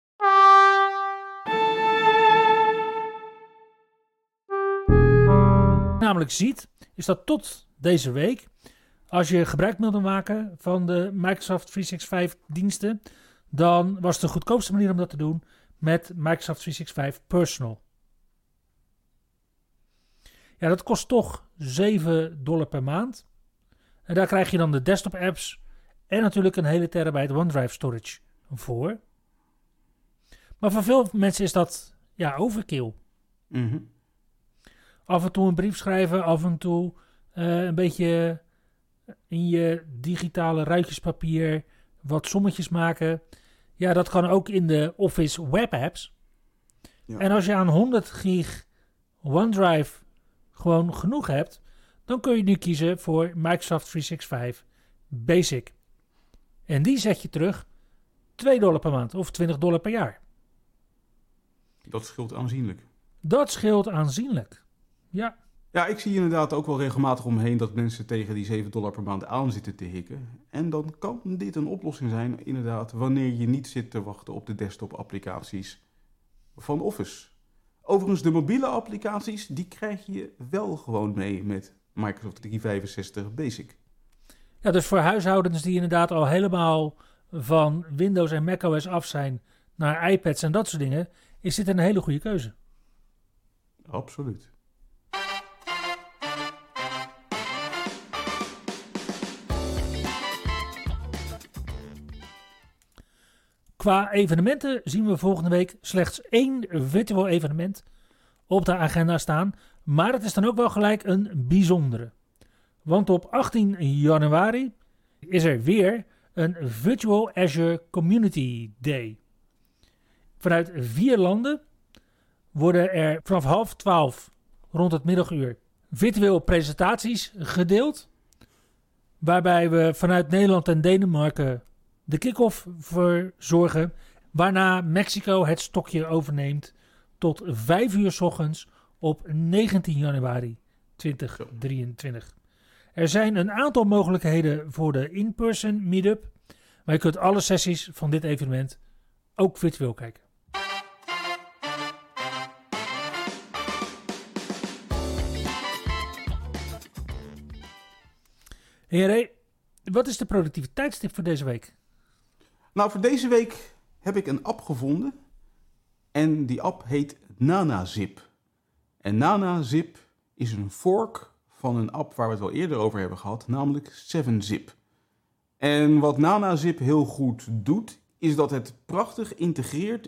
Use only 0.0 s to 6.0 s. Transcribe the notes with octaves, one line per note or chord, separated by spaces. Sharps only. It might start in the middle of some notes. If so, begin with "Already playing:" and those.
G4
A4 A5
G4
E1 G#4
G3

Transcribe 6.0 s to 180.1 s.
namelijk ziet, is dat tot deze week, als je gebruik wilde maken van de Microsoft 365 diensten, dan was de goedkoopste manier om dat te doen met Microsoft 365 Personal. Ja, dat kost toch 7 dollar per maand. En daar krijg je dan de desktop apps en natuurlijk een hele terabyte OneDrive storage voor. Maar voor veel mensen is dat ja, overkill. Mhm. Af en toe een brief schrijven, af en toe eh, een beetje in je digitale ruitjespapier wat sommetjes maken. Ja, dat kan ook in de Office web apps. Ja. En als je aan 100 gig OneDrive gewoon genoeg hebt, dan kun je nu kiezen voor Microsoft 365 Basic. En die zet je terug 2 dollar per maand of 20 dollar per jaar. Dat scheelt aanzienlijk. Dat scheelt aanzienlijk. Ja, Ja, ik zie inderdaad ook wel regelmatig omheen dat mensen tegen die 7 dollar per maand aan zitten te hikken. En dan kan dit een oplossing zijn, inderdaad, wanneer je niet zit te wachten op de desktop-applicaties van Office. Overigens, de mobiele applicaties, die krijg je wel gewoon mee met Microsoft 365 Basic. Ja, dus voor huishoudens die inderdaad al helemaal van Windows en macOS af zijn naar iPads en dat soort dingen, is dit een hele goede keuze. Absoluut. Qua evenementen zien we volgende week slechts één virtueel evenement op de agenda staan. Maar het is dan ook wel gelijk een bijzondere. Want op 18 januari is er weer een Virtual Azure Community Day. Vanuit vier landen worden er vanaf half twaalf rond het middaguur virtueel presentaties gedeeld. Waarbij we vanuit Nederland en Denemarken de kick-off verzorgen. Waarna Mexico het stokje overneemt tot 5 uur s ochtends op 19 januari 2023. Er zijn een aantal mogelijkheden voor de in-person meetup. Maar je kunt alle sessies van dit evenement ook virtueel kijken. Heren, wat is de productiviteitstip voor deze week? Nou, voor deze week heb ik een app gevonden. En die app heet NanaZip. En NanaZip is een fork van een app waar we het wel eerder over hebben gehad, namelijk 7zip. En wat NanaZip heel goed doet, is dat het prachtig integreert